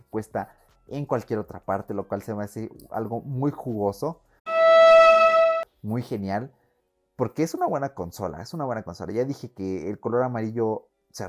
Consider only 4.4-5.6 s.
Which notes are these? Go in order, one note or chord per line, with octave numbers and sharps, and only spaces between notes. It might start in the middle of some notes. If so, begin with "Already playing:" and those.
E5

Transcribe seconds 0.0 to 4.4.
cuesta en cualquier otra parte, lo cual se me hace algo muy jugoso,